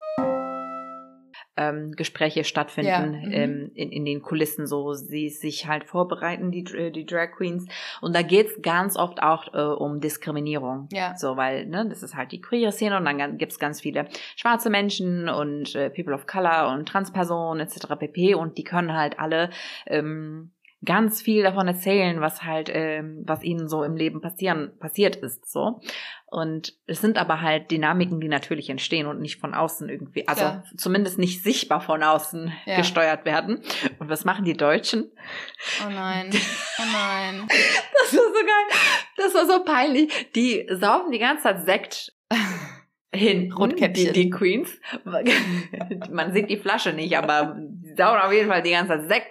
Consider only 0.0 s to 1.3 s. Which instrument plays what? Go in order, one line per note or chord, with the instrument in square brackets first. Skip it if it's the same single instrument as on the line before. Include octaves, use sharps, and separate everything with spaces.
[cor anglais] D#5
[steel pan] C4 [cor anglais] E5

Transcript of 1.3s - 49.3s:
ähm, Gespräche stattfinden ja. mhm. ähm, in, in den Kulissen, so sie sich halt vorbereiten, die, äh, die Drag Queens. Und da geht's ganz oft auch äh, um Diskriminierung. Ja. So, weil, ne, das ist halt die queere Szene und dann gibt's ganz viele schwarze Menschen und äh, People of Color und Transpersonen etc. pp. Und die können halt alle ähm, ganz viel davon erzählen, was halt, ähm, was ihnen so im Leben passieren, passiert ist, so. Und es sind aber halt Dynamiken, die natürlich entstehen und nicht von außen irgendwie, also ja. zumindest nicht sichtbar von außen ja. gesteuert werden. Und was machen die Deutschen? Oh nein, oh nein. das war so geil. Das war so peinlich. Die saufen die ganze Zeit Sekt hin, Rotkäppchen. Die, die Queens. Man sieht die Flasche nicht, aber die saugen auf jeden Fall die ganze Zeit Sekt